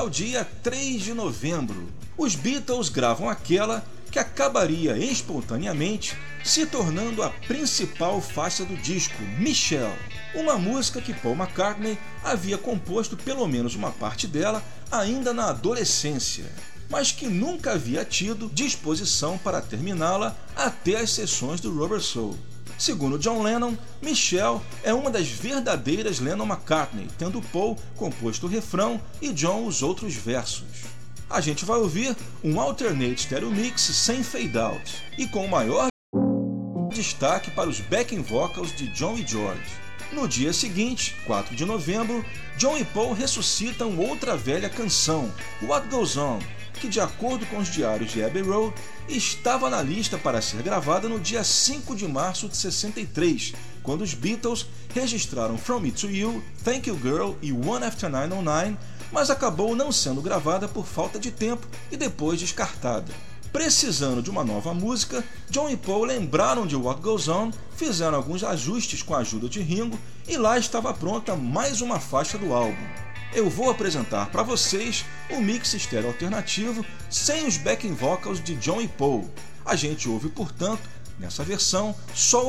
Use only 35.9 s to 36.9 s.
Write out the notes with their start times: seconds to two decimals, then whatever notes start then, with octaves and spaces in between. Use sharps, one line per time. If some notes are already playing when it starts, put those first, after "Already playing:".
36.13 A#2 G3 C#4 G4 C5
36.75 F3